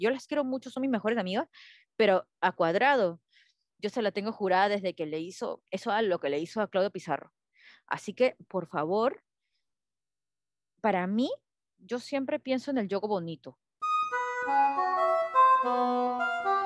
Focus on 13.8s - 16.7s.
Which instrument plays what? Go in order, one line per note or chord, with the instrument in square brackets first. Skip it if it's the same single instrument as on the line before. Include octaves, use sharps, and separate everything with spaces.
[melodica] D#6
B4
C#4
F#4
E5
C5
B3
F5
G4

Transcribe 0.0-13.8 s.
Yo las quiero mucho, son mis mejores amigas, pero a cuadrado, yo se la tengo jurada desde que le hizo eso a lo que le hizo a Claudio Pizarro. Así que, por favor, para mí, yo siempre pienso en el juego bonito.